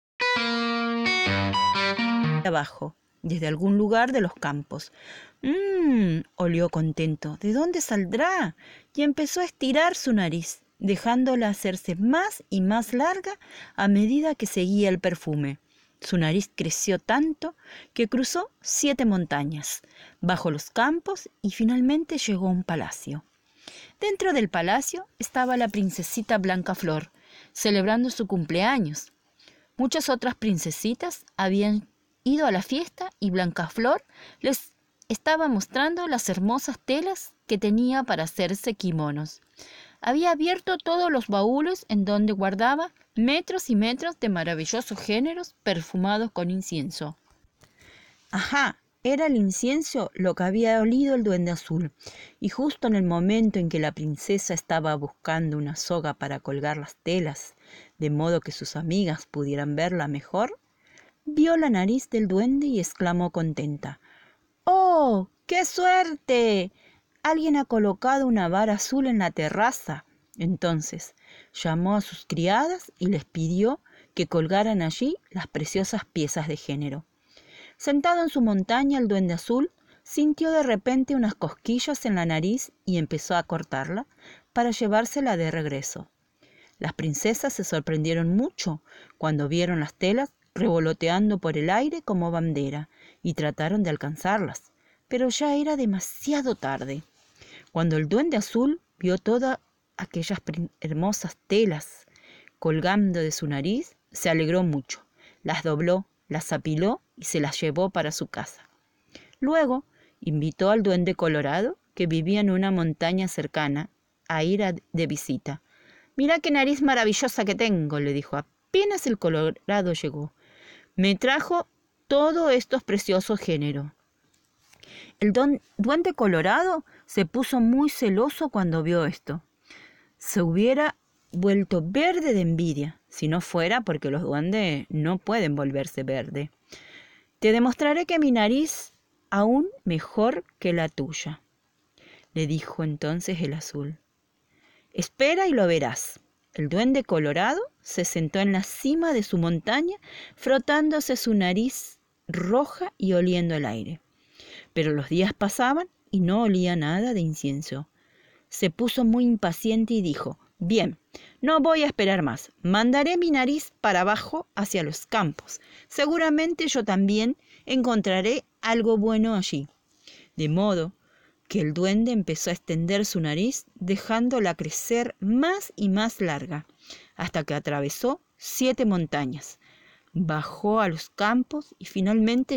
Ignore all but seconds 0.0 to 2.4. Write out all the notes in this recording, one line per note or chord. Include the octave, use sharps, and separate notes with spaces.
B4
A#3
F#4
G2
B5
G3
A#3
D#3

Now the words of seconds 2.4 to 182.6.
abajo, desde algún lugar de los campos. Mmm, olió contento. ¿De dónde saldrá? Y empezó a estirar su nariz dejándola hacerse más y más larga a medida que seguía el perfume. Su nariz creció tanto que cruzó siete montañas, bajo los campos y finalmente llegó a un palacio. Dentro del palacio estaba la princesita Blanca Flor, celebrando su cumpleaños. Muchas otras princesitas habían ido a la fiesta y Blanca Flor les estaba mostrando las hermosas telas que tenía para hacerse kimonos había abierto todos los baúles en donde guardaba metros y metros de maravillosos géneros perfumados con incienso. Ajá, era el incienso lo que había olido el duende azul, y justo en el momento en que la princesa estaba buscando una soga para colgar las telas, de modo que sus amigas pudieran verla mejor, vio la nariz del duende y exclamó contenta. ¡Oh! ¡Qué suerte! Alguien ha colocado una vara azul en la terraza. Entonces llamó a sus criadas y les pidió que colgaran allí las preciosas piezas de género. Sentado en su montaña, el duende azul sintió de repente unas cosquillas en la nariz y empezó a cortarla para llevársela de regreso. Las princesas se sorprendieron mucho cuando vieron las telas revoloteando por el aire como bandera y trataron de alcanzarlas, pero ya era demasiado tarde. Cuando el duende azul vio todas aquellas hermosas telas colgando de su nariz, se alegró mucho, las dobló, las apiló y se las llevó para su casa. Luego invitó al duende colorado, que vivía en una montaña cercana, a ir de visita. Mira qué nariz maravillosa que tengo, le dijo. Apenas el colorado llegó. Me trajo todos estos preciosos géneros. El duende colorado se puso muy celoso cuando vio esto. Se hubiera vuelto verde de envidia, si no fuera porque los duendes no pueden volverse verde. Te demostraré que mi nariz aún mejor que la tuya, le dijo entonces el azul. Espera y lo verás. El duende colorado se sentó en la cima de su montaña, frotándose su nariz roja y oliendo el aire. Pero los días pasaban y no olía nada de incienso. Se puso muy impaciente y dijo, Bien, no voy a esperar más. Mandaré mi nariz para abajo hacia los campos. Seguramente yo también encontraré algo bueno allí. De modo que el duende empezó a extender su nariz, dejándola crecer más y más larga, hasta que atravesó siete montañas, bajó a los campos y finalmente